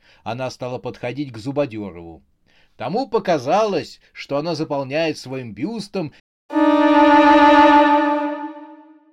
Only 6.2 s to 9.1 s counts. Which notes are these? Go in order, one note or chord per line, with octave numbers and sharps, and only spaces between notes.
D4 D#4